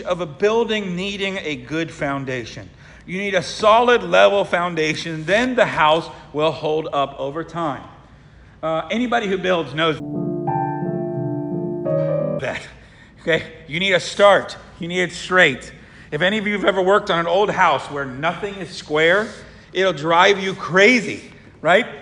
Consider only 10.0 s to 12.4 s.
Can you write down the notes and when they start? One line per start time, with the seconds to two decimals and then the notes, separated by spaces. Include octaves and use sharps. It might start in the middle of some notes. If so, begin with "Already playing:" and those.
Already playing: D3 F3 A3
10.13 F3 A3
10.47 D3 G5 A5
10.82 F3 A3
11.17 D3
11.51 F3 A3
11.85 D#3 C#5 D#5
12.08 C5 D5
12.19 G3 B3